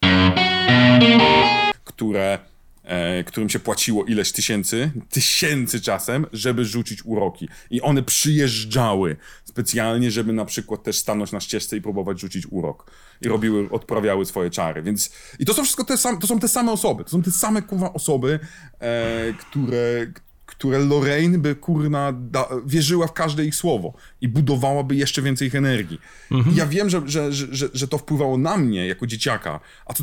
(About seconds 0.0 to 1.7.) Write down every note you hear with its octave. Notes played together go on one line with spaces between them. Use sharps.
F#2
F#4
B2
A#3
G4 A#4
G#4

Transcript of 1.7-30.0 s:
które którym się płaciło ileś tysięcy, tysięcy czasem, żeby rzucić uroki. I one przyjeżdżały specjalnie, żeby na przykład też stanąć na ścieżce i próbować rzucić urok. I robiły, odprawiały swoje czary. Więc, i to są wszystko te same, to są te same osoby, to są te same osoby, e, które, które Lorraine by kurna da, wierzyła w każde ich słowo i budowałaby jeszcze więcej ich energii. I Ja wiem, że, że, że, że, to wpływało na mnie jako dzieciaka, a co